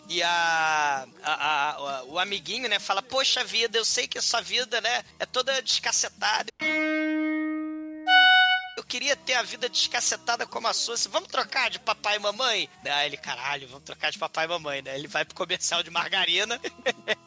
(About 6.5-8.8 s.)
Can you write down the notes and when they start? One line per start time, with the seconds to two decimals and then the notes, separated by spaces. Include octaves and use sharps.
6.61 D#4
8.06 F#5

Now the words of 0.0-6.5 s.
E a, a, o amiguinho, né, fala: Poxa vida, eu sei que a sua vida, né, é toda descacetada.